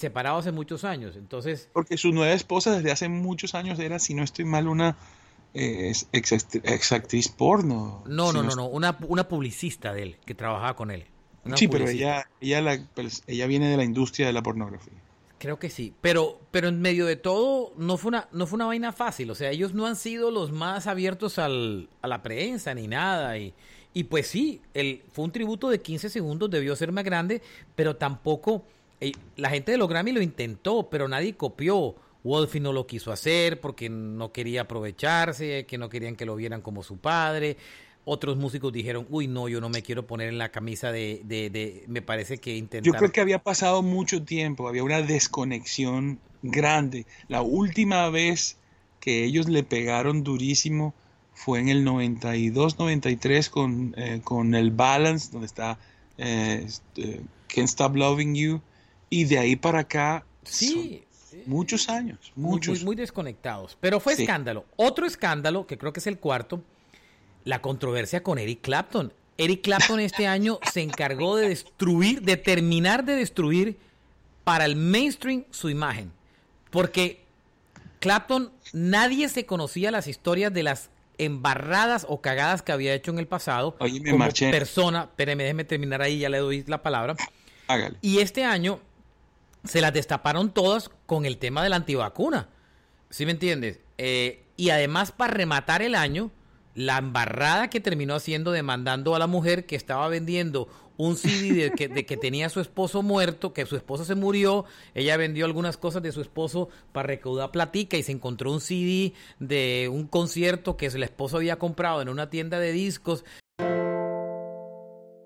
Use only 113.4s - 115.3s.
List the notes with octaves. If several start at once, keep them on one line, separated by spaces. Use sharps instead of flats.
F3 A3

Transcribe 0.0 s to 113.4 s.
separado hace muchos años. Entonces. Porque su nueva esposa desde hace muchos años era, si no estoy mal, una eh, ex, actriz porno. No, no, no, no, una, una publicista de él, que trabajaba con él. sí, pero ella, ella, pues, ella viene de la industria de la pornografía. Creo que sí, pero, pero en medio de todo no fue una, no fue una vaina fácil. O sea, ellos no han sido los más abiertos al, a la prensa ni nada. Y, y pues sí, el, fue un tributo de 15 segundos, debió ser más grande, pero tampoco... Eh, la gente de los Grammy lo intentó, pero nadie copió. Wolfie no lo quiso hacer porque no quería aprovecharse, que no querían que lo vieran como su padre. Otros músicos dijeron, uy, no, yo no me quiero poner en la camisa de... de, de me parece que intentar... Yo creo que había pasado mucho tiempo, había una desconexión grande. La última vez que ellos le pegaron durísimo fue en el 92-93 con, eh, con el Balance, donde está eh, este, Can't Stop Loving You, y de ahí para acá. Sí. Muchos años, muchos. Muy, muy, desconectados. Pero fue escándalo. Otro escándalo, que creo que es el cuarto, la controversia con Eric Clapton. Eric Clapton este año se encargó de destruir, de terminar de destruir para el mainstream su imagen. Porque Clapton, nadie se conocía las historias de las embarradas o cagadas que había hecho en el pasado Oye, me como persona. Espéreme, déjeme terminar ahí, ya le doy la palabra. Hágale. Y este año se las destaparon todas con el tema de la antivacuna. ¿Sí me entiendes? Eh, y además, para rematar el año, la embarrada que terminó haciendo demandando a la mujer que estaba vendiendo un CD de que, de que tenía su esposo muerto, que su esposo se murió, ella vendió algunas cosas de su esposo para recaudar platica y se encontró un CD de un concierto que el esposo había comprado en una tienda de discos